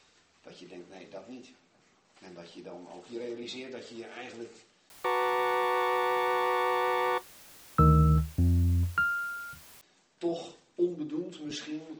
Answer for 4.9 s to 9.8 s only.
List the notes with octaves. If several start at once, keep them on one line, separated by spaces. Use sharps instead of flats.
F#4 B4 A5 A#5 C#6 D6
D2 D#3 E6
F2
F6